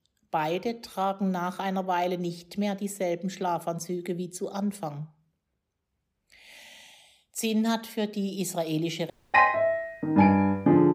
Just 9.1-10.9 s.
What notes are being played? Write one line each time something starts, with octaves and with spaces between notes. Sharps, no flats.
G5 G#5 C6 A#6 B6 D#7
E5
D#3
G2 G#5 D7
D3 F3 G#4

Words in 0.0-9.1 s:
Beide tragen nach einer Weile nicht mehr dieselben Schlafanzüge wie zu Anfang. Zinn hat für die israelische